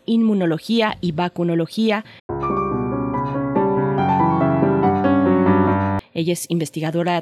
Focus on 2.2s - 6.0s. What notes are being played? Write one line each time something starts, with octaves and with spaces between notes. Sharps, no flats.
C#2
D6
G3 C#6
D6
B2
C#4
C#3 B5
C#4
G3 A5
C#3
F#2 G5
A5
E3 B5
C#6
C#3 E5
G3
G2 F#5
C#4
F#3
G2
G2